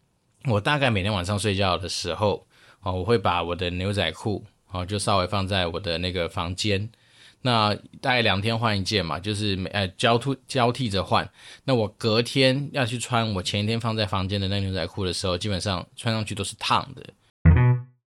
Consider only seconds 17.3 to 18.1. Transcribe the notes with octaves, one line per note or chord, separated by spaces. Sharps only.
E2
D#3
B2